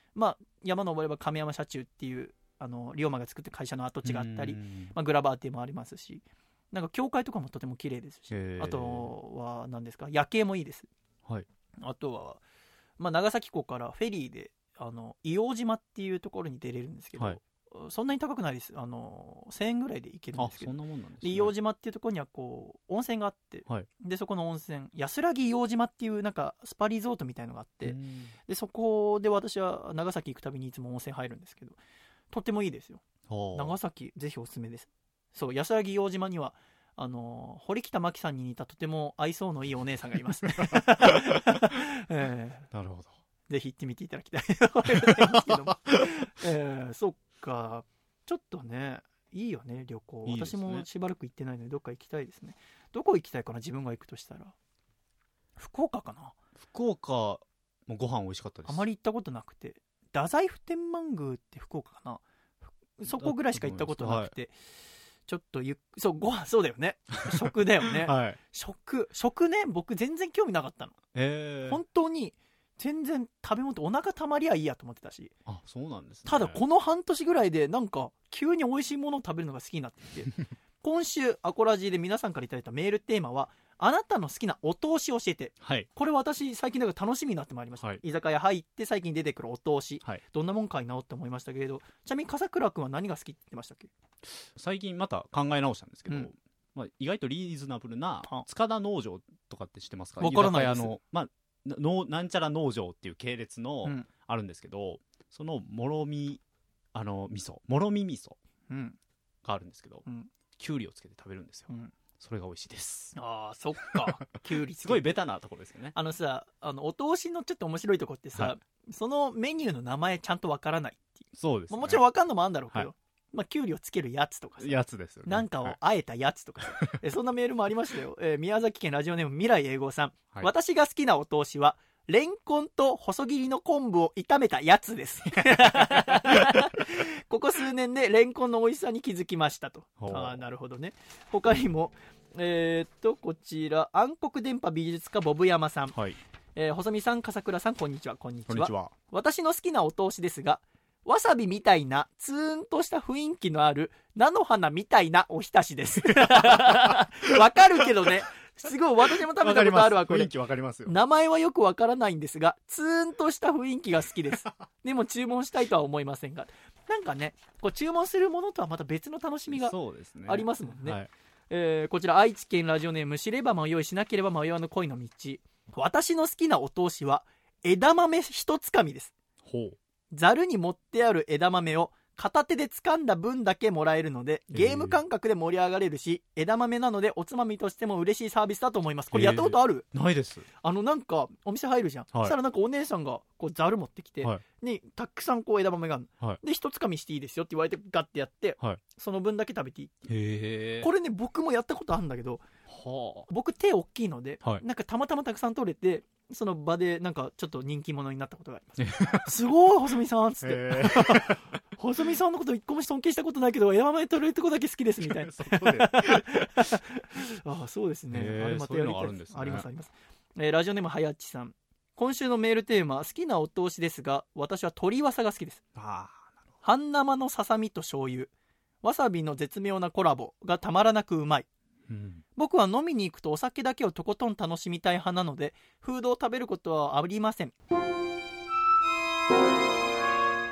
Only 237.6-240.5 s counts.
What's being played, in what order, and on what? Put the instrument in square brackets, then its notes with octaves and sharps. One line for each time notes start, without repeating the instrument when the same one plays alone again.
[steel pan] F4 [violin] G5
[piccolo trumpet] E6
[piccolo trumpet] E4 [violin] C6 D#6
[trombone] A#2 [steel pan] C4 F#4 A#4
[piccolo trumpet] C#5